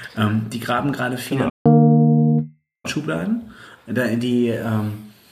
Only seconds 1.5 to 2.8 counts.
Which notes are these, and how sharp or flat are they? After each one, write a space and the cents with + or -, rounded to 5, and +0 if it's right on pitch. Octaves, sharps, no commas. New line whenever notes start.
D#3 -45 A#3 +0